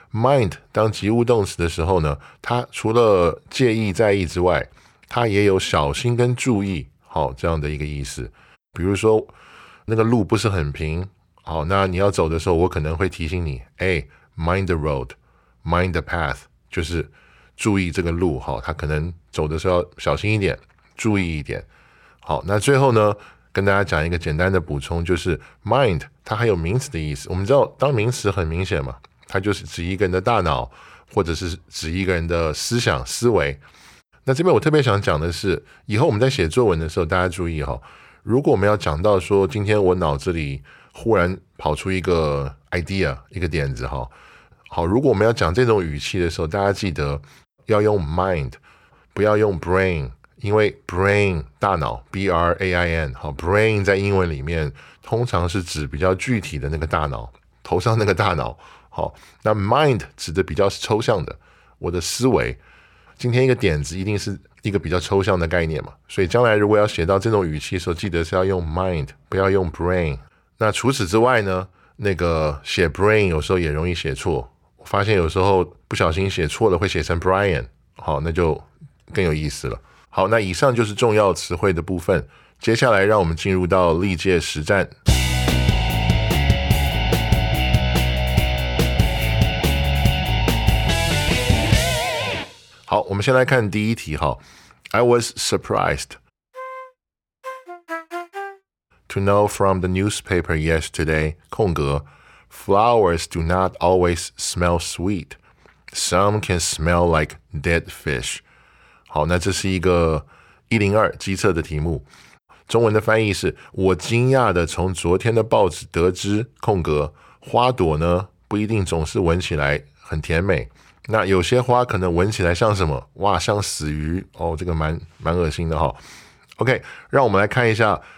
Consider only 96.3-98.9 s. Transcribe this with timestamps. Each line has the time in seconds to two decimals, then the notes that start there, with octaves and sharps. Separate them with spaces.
96.55 C5
97.44 C5
97.66 F4
97.89 E4
98.11 F4
98.34 G4